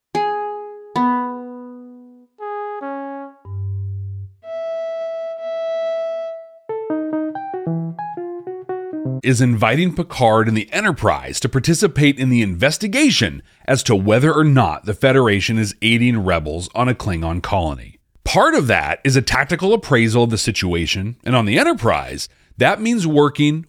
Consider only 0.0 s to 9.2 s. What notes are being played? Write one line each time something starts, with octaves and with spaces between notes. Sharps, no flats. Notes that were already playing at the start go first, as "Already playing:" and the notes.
G#4
B3
G#4
C#4
G2
E5
E5
A4
D#4
D#4
G5
F#4
E3
G#5
F4
F#4
F#4
D#4
C3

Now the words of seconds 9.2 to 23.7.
is inviting Picard and the Enterprise to participate in the investigation as to whether or not the Federation is aiding rebels on a Klingon colony. Part of that is a tactical appraisal of the situation, and on the Enterprise, that means working